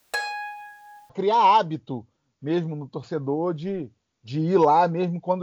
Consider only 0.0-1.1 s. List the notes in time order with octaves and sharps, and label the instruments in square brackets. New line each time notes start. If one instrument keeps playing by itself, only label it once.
[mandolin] G#5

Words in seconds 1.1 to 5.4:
criar hábito mesmo no torcedor de, de ir lá mesmo quando